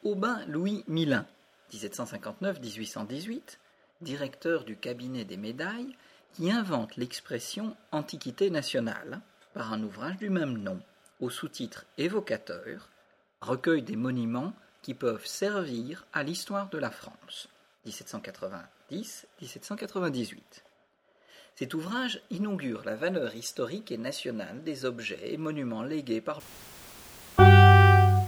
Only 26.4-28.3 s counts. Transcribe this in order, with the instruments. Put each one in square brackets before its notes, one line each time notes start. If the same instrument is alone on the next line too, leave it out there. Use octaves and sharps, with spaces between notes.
[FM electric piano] G2 F#4 F#5 [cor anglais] G4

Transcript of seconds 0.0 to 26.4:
Aubin Louis Milin, 1759-1818, directeur du cabinet des médailles, qui invente l'expression Antiquité nationale par un ouvrage du même nom, au sous-titre évocateur, recueil des monuments qui peuvent servir à l'histoire de la France, 1790-1798. Cet ouvrage inaugure la valeur historique et nationale des objets et monuments légués par